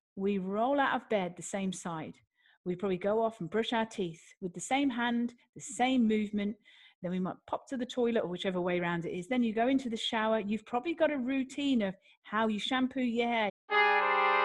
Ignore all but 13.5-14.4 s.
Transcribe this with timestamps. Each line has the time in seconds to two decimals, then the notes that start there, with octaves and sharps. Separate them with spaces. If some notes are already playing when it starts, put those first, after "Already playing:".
13.70 G3 D4 G4 G#4
14.00 G#4 C5